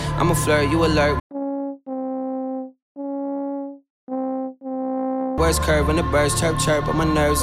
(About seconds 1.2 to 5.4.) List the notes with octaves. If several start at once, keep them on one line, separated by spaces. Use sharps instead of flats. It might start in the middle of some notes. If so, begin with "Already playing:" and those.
C#4
C4
C#4
C4
C4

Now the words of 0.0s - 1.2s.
I'm a flirt, you alert.